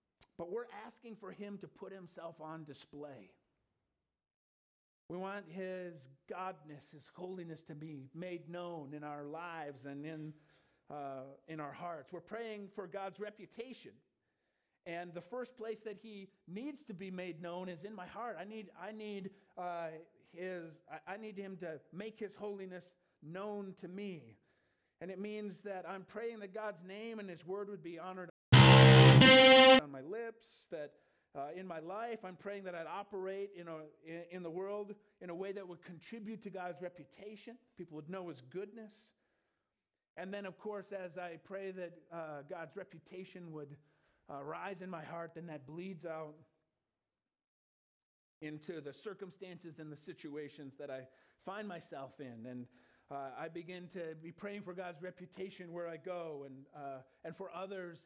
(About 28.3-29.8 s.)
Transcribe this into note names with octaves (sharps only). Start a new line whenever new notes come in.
C2
C4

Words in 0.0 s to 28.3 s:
but we're asking for him to put himself on display. We want his godness, his holiness to be made known in our lives and in, uh, in our hearts. We're praying for God's reputation. And the first place that he needs to be made known is in my heart. I need, I need, uh, his, I need him to make his holiness known to me. And it means that I'm praying that God's name and His word would be honored